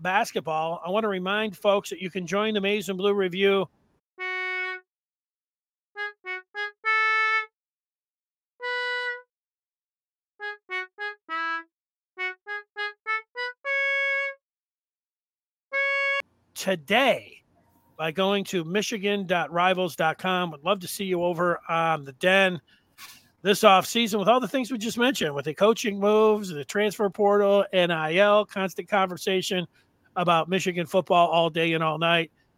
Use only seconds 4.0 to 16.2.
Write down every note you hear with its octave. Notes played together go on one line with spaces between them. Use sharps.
F#4
G#4
F#4
G#4
A4
B4
G#4
F#4
G#4
E4
F#4
G#4
G#4
A4
B4
C#5
C#5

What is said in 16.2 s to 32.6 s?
today by going to michigan.rivals.com. Would love to see you over on the den this off season with all the things we just mentioned with the coaching moves, the transfer portal, NIL, constant conversation about Michigan football all day and all night.